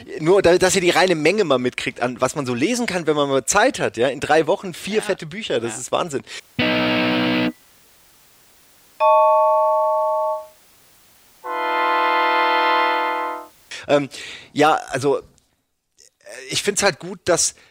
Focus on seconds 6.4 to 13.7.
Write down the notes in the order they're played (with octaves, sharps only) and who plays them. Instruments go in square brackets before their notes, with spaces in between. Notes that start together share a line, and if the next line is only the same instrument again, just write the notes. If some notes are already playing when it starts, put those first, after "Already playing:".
[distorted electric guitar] B3 D#4
[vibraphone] D#5 A5 C#6
[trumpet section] D#4 F4 B4 E5 A5 C6